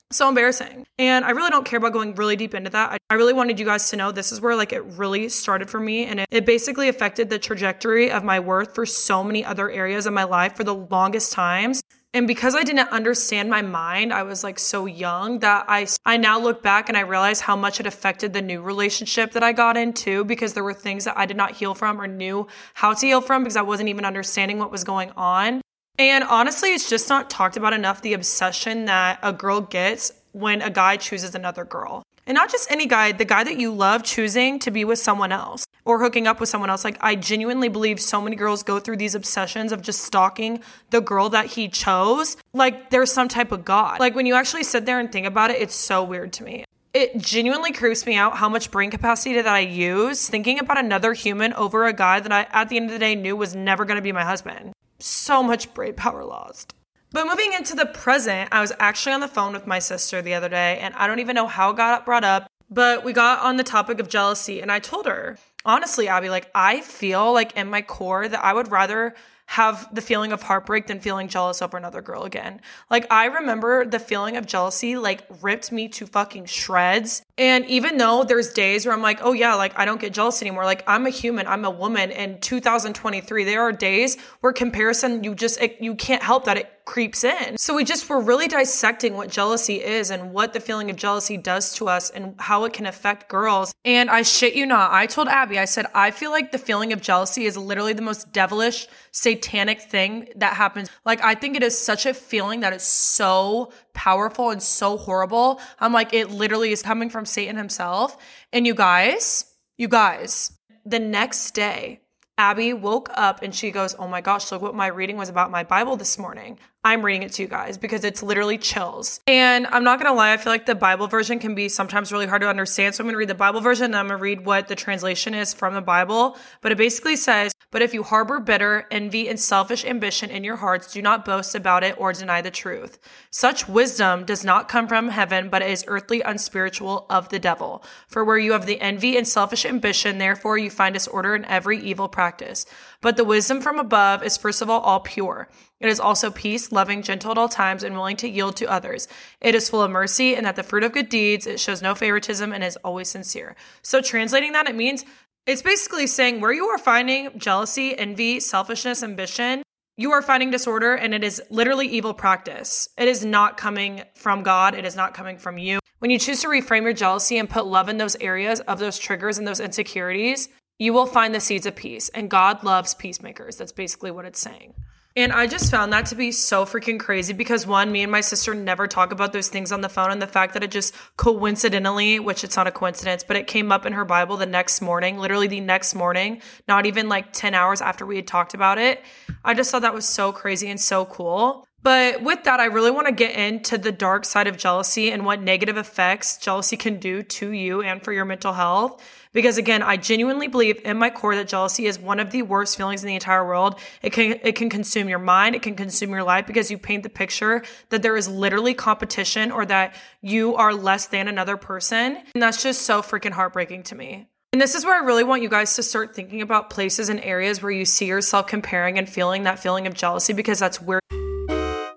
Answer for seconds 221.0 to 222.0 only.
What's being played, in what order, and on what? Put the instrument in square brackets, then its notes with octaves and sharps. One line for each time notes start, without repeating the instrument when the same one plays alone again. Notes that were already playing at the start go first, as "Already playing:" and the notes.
[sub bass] D2 [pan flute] G4
[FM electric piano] D#4 F#4 [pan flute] A4 [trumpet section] C5 D#5 F#5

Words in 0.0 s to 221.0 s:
So embarrassing. And I really don't care about going really deep into that. I really wanted you guys to know this is where like it really started for me. And it, it basically affected the trajectory of my worth for so many other areas of my life for the longest times. And because I didn't understand my mind, I was like so young that I I now look back and I realize how much it affected the new relationship that I got into because there were things that I did not heal from or knew how to heal from because I wasn't even understanding what was going on. And honestly, it's just not talked about enough the obsession that a girl gets when a guy chooses another girl. And not just any guy, the guy that you love choosing to be with someone else or hooking up with someone else. Like, I genuinely believe so many girls go through these obsessions of just stalking the girl that he chose. Like, there's some type of God. Like, when you actually sit there and think about it, it's so weird to me. It genuinely creeps me out how much brain capacity that I use thinking about another human over a guy that I, at the end of the day, knew was never to be my husband. So much brain power lost. But moving into the present, I was actually on the phone with my sister the other day, and I don't even know how it got brought up, but we got on the topic of jealousy, and I told her, honestly, Abby, like, I feel like in my core that I would rather have the feeling of heartbreak than feeling jealous over another girl again. Like I remember the feeling of jealousy like ripped me to fucking shreds. And even though there's days where I'm like, "Oh yeah, like I don't get jealous anymore. Like I'm a human, I'm a woman in 2023. There are days where comparison you just it, you can't help that it creeps in. So we just were really dissecting what jealousy is and what the feeling of jealousy does to us and how it can affect girls. And I shit you not, I told Abby, I said, I feel like the feeling of jealousy is literally the most devilish, satanic thing that happens. Like, I think it is such a feeling that is so powerful and so horrible. I'm like, it literally is coming from Satan himself. And you guys, you guys, the next day, Abby woke up and she goes, Oh my gosh, look what my reading was about my Bible this morning. I'm reading it to you guys because it's literally chills. And I'm not gonna lie, I feel like the Bible version can be sometimes really hard to understand. So I'm gonna read the Bible version and I'm gonna read what the translation is from the Bible. But it basically says, But if you harbor bitter, envy, and selfish ambition in your hearts, do not boast about it or deny the truth. Such wisdom does not come from heaven, but is earthly, unspiritual of the devil. For where you have the envy and selfish ambition, therefore you find disorder in every evil practice. But the wisdom from above is first of all all pure. It is also peace, loving, gentle at all times, and willing to yield to others. It is full of mercy, and that the fruit of good deeds, it shows no favoritism and is always sincere. So, translating that, it means it's basically saying where you are finding jealousy, envy, selfishness, ambition, you are finding disorder, and it is literally evil practice. It is not coming from God, it is not coming from you. When you choose to reframe your jealousy and put love in those areas of those triggers and those insecurities, you will find the seeds of peace. And God loves peacemakers. That's basically what it's saying. And I just found that to be so freaking crazy because one, me and my sister never talk about those things on the phone. And the fact that it just coincidentally, which it's not a coincidence, but it came up in her Bible the next morning, literally the next morning, not even like 10 hours after we had talked about it. I just thought that was so crazy and so cool. But with that, I really want to get into the dark side of jealousy and what negative effects jealousy can do to you and for your mental health. Because again, I genuinely believe in my core that jealousy is one of the worst feelings in the entire world. It can, it can consume your mind. It can consume your life because you paint the picture that there is literally competition or that you are less than another person. And that's just so freaking heartbreaking to me. And this is where I really want you guys to start thinking about places and areas where you see yourself comparing and feeling that feeling of jealousy because that's where